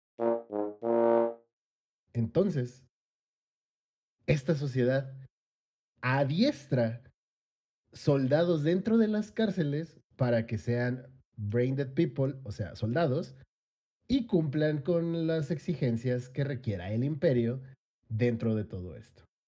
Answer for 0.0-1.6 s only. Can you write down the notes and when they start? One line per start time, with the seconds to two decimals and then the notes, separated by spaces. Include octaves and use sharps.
0.19 A#2
0.51 G#2
0.83 A#2